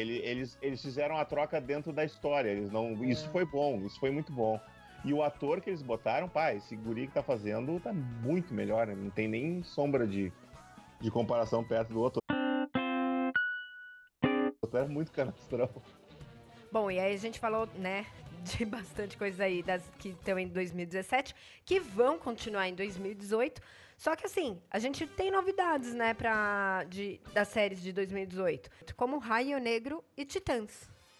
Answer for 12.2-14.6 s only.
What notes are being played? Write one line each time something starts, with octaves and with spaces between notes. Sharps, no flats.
C4 D4
C4 F4 C5
F#6
C4 D4 G#4 D5 G5